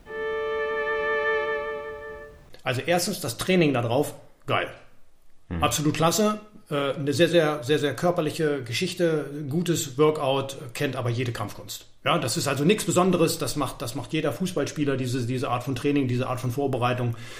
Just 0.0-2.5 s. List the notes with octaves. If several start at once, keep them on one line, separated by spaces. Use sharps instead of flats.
A4 D5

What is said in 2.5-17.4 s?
Also erstens das Training darauf, geil. Mhm. Absolut klasse. Äh, eine sehr, sehr, sehr, sehr körperliche Geschichte, gutes Workout, kennt aber jede Kampfkunst. Ja, das ist also nichts Besonderes. Das macht, das macht jeder Fußballspieler, diese, diese Art von Training, diese Art von Vorbereitung.